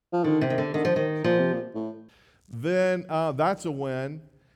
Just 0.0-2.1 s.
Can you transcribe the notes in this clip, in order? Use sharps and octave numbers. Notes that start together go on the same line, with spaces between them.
F3
D3 D#3
C3
D#3
D3
D3 D#3
F3
D#3
A#2 F3
C3
A#2
A2